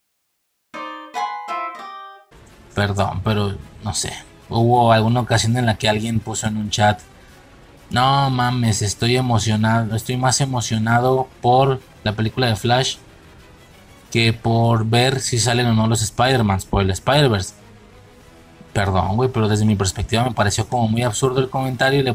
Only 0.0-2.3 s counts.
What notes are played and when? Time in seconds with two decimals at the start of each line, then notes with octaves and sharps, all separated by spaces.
0.74 D#4 C5 D5
1.14 B4 F#5 G#5 C6
1.48 E4 F4 C5 E5
1.75 G4 D#5